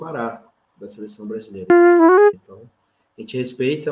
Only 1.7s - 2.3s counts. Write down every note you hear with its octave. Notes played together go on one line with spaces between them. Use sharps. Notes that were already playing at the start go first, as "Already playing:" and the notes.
Already playing: F4
E4
F#4
G#4